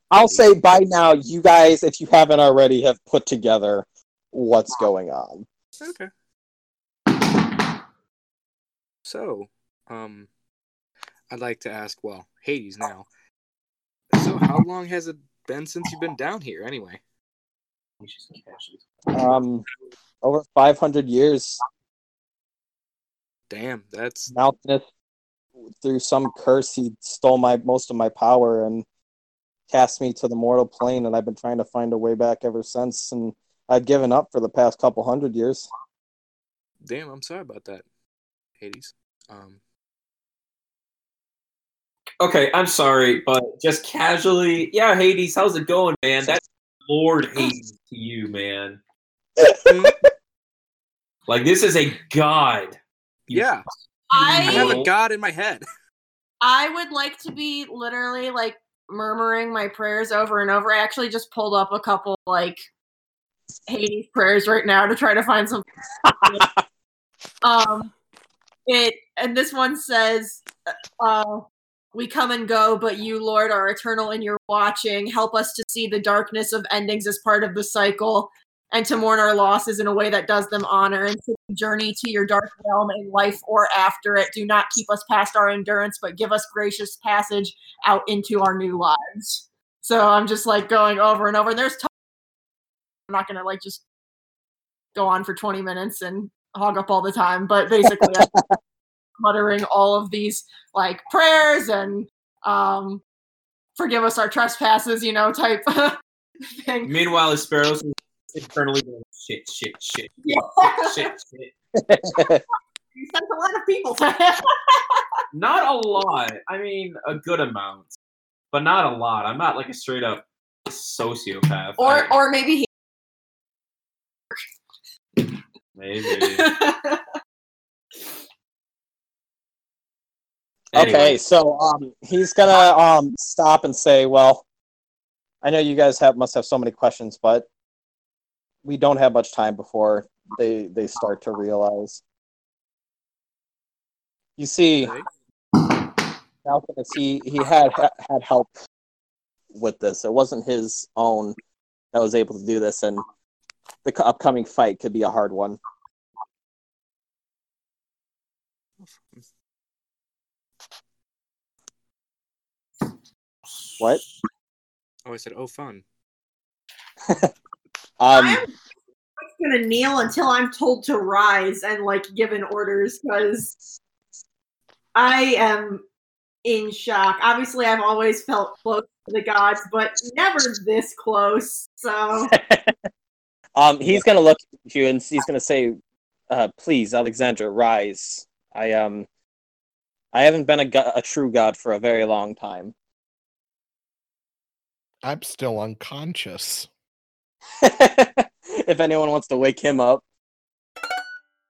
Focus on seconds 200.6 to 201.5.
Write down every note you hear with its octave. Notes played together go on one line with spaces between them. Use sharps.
E5
F6
F#5
F#6